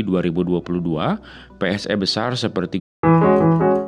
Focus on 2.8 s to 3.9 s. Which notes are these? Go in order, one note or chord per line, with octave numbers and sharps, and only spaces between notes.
E3
G#3 C#4 F#4
E3
G#3 C#4 F#4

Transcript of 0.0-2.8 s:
2022, PSE besar seperti